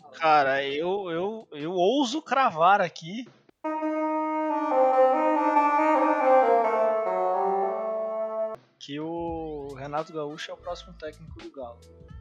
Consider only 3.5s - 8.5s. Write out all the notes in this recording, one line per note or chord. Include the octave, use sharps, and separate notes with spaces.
D#4
D#4
D4
C4
C4
D#4
D4
D4
D#4
C4
D4
C4
A#3
A3
F#3
G3
A3